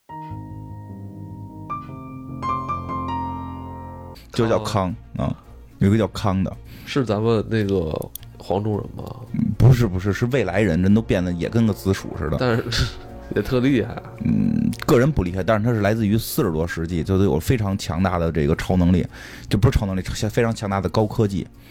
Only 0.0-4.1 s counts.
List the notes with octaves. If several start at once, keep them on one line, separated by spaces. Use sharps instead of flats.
D#3 A#5
G#1
G#1
G#1
G2
D#3
G#1
D#3
F1 D6
C3
C3
F1
C6
C3 D6
F2 D6
F2 C6
A#5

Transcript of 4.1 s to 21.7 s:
就叫康啊，有一个叫康的。是咱们那个黄种人吧？不是不是，是未来人，人都变得也跟个紫薯似的。但是也特厉害，嗯，个人不厉害，但是他是来自于四十多世纪，就都有非常强大的这个超能力，就不是超能力，非常强大的高科技，